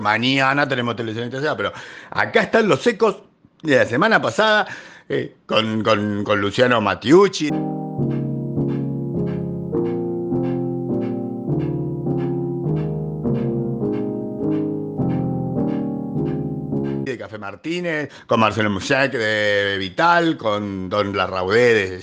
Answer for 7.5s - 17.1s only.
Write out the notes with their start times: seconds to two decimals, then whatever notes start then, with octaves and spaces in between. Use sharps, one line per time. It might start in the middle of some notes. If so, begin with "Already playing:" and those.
Already playing: D#3 G3 C4
7.98 C#2 C#3 F3 A#3 D#4
8.56 C#2 C#3 F3 A#3 C#4
9.14 F2 C#3 G#3
9.72 A#2 F3 C4 F4 A#4
10.31 C3 F3 C4
10.89 A#2 G3 C4 G4
11.48 D#2 C#3 F3
12.06 C#3 F3 C4
12.64 D#2 D#3 G#3
13.23 C#2 C3 G3 A#3 F4
13.81 A#2 G#3 C4 D#4 G#4
14.39 G#2 D#3 G#3 C#4 G#4
14.97 F2 C3 D#3 G#3 C4
15.56 D#3 G3 A#3 C#4
16.15 D#2 C#3 G#3 C4 F4
16.72 C#2 C#3 G#3 C#4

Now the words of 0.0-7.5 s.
mañana tenemos telecena internacional, pero acá están los ecos de la semana pasada eh, con, Luciano Matiucci